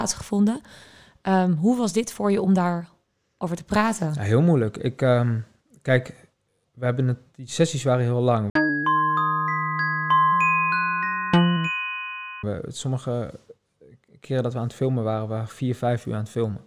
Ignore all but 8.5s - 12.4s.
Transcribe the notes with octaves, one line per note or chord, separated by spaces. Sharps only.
D#3 G#6
D3
D#3 C6
D#6
B6
G#6
C6
F3
E3 D#7
F3 F#6
F#3 A#6
F3 F#7
E3
D#7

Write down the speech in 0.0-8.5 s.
plaatsgevonden. Hoe was dit voor je om daarover te praten? Ja, heel moeilijk. Ik, kijk, we hebben het, die sessies waren heel lang.